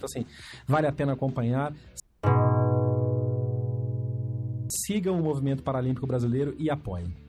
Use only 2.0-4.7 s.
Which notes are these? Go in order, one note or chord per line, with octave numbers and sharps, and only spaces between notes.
G#2 B2